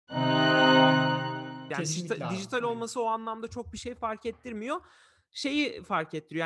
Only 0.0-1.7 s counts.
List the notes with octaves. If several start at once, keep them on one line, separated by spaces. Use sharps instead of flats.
C3 D#3 C4 D#4 F#6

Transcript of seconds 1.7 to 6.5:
Yani dijital, dijital olması o anlamda çok bir şey fark ettirmiyor. Şeyi fark ettiriyor.